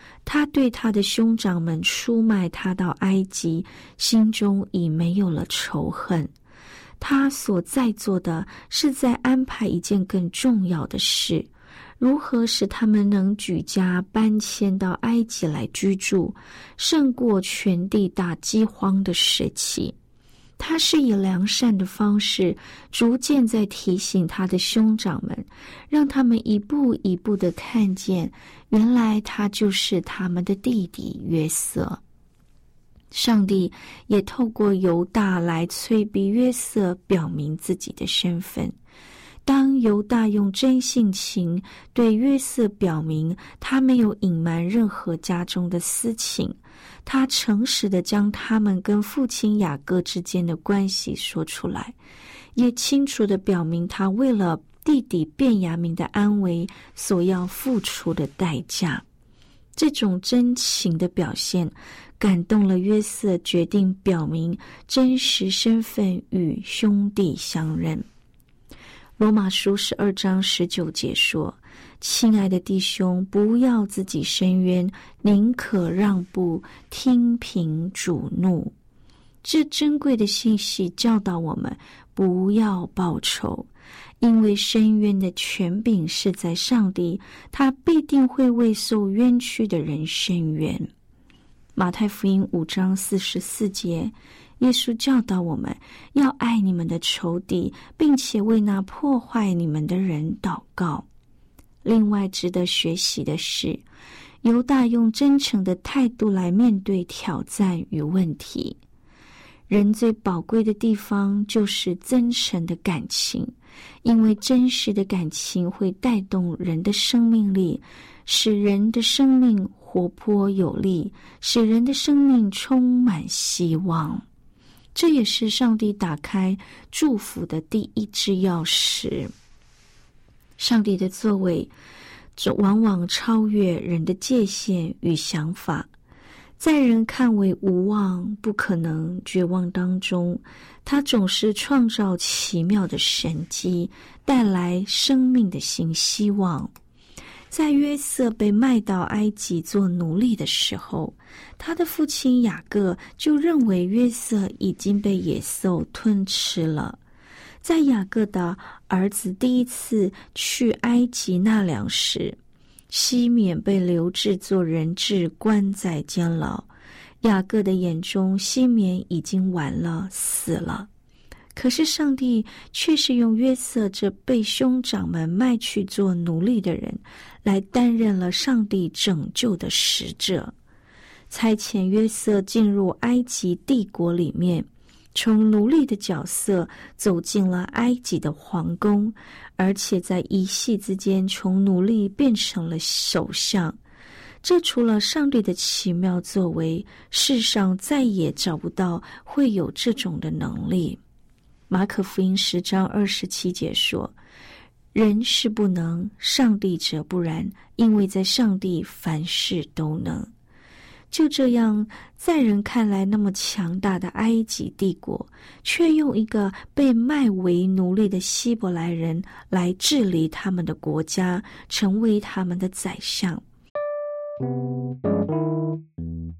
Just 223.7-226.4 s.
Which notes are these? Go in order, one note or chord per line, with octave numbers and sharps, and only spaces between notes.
D5
C3 B3
G2 F3 G#3 C#4 G#4 D5
D#3 E4
E2